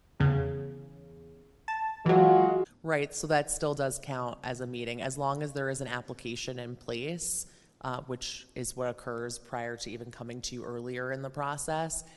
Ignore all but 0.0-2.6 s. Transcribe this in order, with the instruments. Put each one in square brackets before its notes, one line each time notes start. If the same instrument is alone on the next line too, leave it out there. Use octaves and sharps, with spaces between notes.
[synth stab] E2 C#3
A5
[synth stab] E3 F#3 [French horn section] G#3 F4 F#4